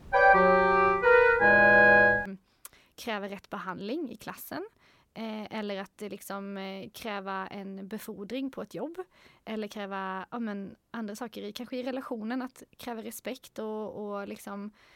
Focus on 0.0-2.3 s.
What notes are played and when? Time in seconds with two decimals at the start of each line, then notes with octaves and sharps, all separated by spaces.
0.13 B4 C#5 D5 G5
0.34 F#3 G4
1.03 A#4 B4
1.41 E2 A#2 G#3 B4 G#5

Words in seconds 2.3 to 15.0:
kräva rätt behandling i klassen, Eh, eller att liksom, eh, kräva en befordring på ett jobb. Eller kräva ja, men, andra saker, i, kanske i relationen, att kräva respekt och, och liksom,